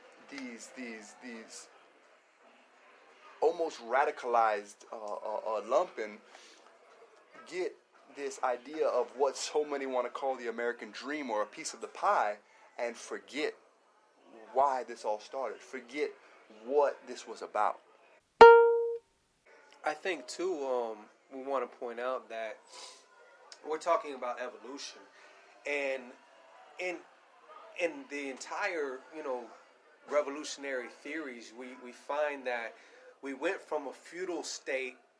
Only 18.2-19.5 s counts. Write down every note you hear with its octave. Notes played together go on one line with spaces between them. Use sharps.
A#4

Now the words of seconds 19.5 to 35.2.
I think too. Um, we want to point out that we're talking about evolution, and in in the entire you know revolutionary theories, we we find that we went from a feudal state